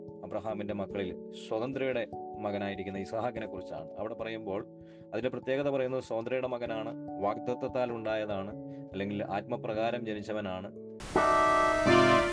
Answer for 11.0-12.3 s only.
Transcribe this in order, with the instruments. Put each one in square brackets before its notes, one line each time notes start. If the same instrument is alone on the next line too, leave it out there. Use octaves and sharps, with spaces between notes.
[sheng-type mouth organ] D#4 E5 [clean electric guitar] F#4 A4 D5
[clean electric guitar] G#2 C3 [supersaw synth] F4 D5